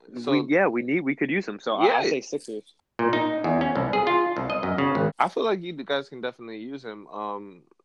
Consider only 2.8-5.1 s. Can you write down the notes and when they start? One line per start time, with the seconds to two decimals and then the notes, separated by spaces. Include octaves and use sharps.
2.99 A#2
3.13 D#4
3.44 E2
3.61 C#4
3.75 C2
3.93 G#4
4.07 F4
4.37 C2
4.50 D#5
4.63 F#2
4.78 C#3
4.95 G#1